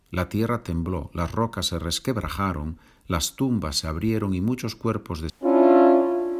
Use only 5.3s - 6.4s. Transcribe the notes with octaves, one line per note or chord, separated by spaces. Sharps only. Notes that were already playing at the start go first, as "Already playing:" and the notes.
C#4 D4 E4 F4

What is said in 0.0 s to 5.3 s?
La tierra tembló, las rocas se resquebrajaron, las tumbas se abrieron y muchos cuerpos de